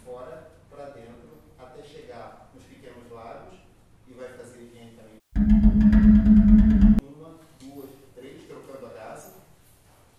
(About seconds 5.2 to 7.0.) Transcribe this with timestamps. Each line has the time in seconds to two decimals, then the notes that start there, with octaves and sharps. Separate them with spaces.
5.36 G#3
5.49 A3
5.63 G#3
5.81 G#3
5.92 A3
6.03 G#3
6.15 A3
6.25 G#3
6.36 A3
6.48 G#3
6.58 A3
6.70 G#3
6.81 A3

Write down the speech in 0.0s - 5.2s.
fora para dentro, até chegar nos pequenos lábios. E vai fazer também